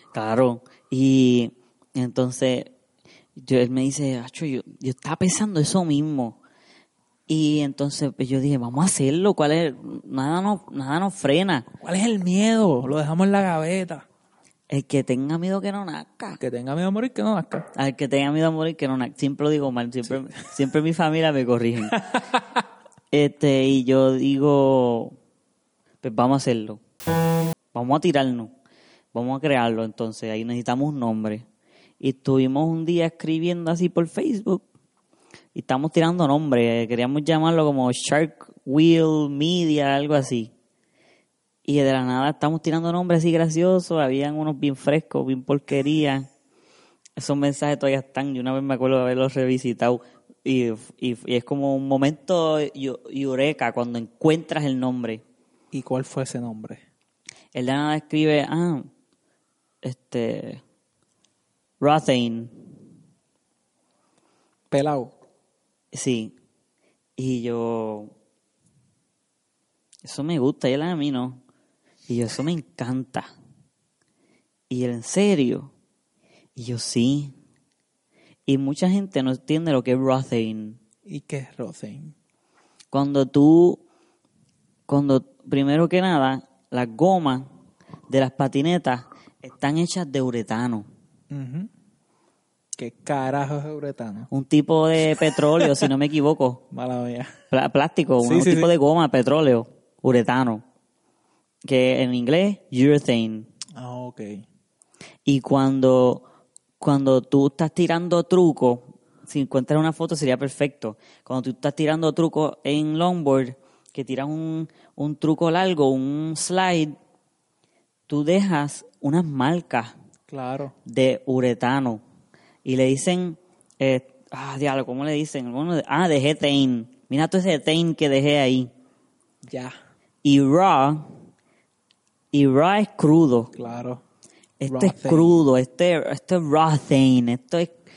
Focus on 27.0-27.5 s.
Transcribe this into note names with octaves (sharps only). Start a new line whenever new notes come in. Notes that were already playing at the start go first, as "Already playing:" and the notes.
E3